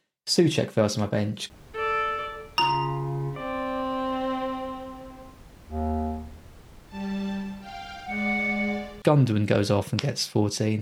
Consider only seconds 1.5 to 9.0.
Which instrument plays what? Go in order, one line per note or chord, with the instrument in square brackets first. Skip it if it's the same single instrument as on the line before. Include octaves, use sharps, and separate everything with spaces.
[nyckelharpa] A4 D5
[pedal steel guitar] C#3 F4 D#6 [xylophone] A#5
[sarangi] C4 [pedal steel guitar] D5
[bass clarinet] D#2
[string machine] G3 A5
F5 G5
[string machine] G#3 D5 [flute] F#5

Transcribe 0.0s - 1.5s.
Soucek first on my bench.